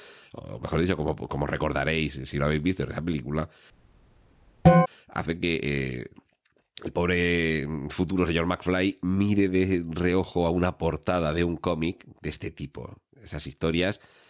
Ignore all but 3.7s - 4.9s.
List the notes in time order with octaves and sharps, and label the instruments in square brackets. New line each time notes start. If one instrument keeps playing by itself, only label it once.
[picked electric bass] E3 F3 [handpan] C5 F#5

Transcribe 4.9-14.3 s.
hace que eh, el pobre futuro señor McFly mire de reojo a una portada de un cómic de este tipo. Esas historias